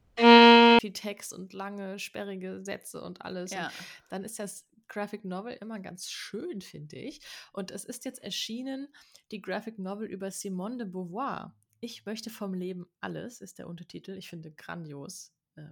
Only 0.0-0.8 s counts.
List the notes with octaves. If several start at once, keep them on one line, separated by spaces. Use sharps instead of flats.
A#3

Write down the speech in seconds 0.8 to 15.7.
viel Text und lange, sperrige Sätze und alles. Ja. Und dann ist das Graphic Novel immer ganz schön, finde ich. Und es ist jetzt erschienen, die Graphic Novel über Simone de Beauvoir. Ich möchte vom Leben alles, ist der Untertitel. Ich finde grandios, äh,